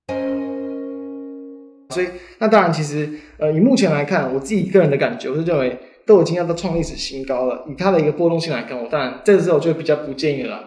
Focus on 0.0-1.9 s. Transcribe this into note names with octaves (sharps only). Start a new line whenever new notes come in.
C#4 A#4 C5 D#5 G#5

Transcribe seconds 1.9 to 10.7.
所以那当然其实呃以目前来看，我自己个人的感觉，我是认为。都已经要到创历史新高了，以它的一个波动性来看，我当然这个时候就比较不建议了。